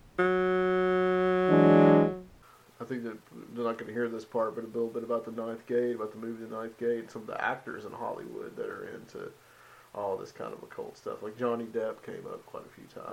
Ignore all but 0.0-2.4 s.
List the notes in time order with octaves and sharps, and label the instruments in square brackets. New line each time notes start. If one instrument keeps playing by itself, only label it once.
[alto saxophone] F#3
[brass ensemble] E3 G#3 D4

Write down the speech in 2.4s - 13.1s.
I think that they're not going to hear this part, but a little bit about the Ninth Gate, about the movie The Ninth Gate, and some of the actors in Hollywood that are into all this kind of occult stuff. Like Johnny Depp came up quite a few times.